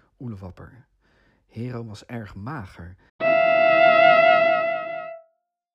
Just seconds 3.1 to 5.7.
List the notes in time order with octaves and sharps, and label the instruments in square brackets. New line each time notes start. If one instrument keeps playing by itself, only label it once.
[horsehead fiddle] E5 F5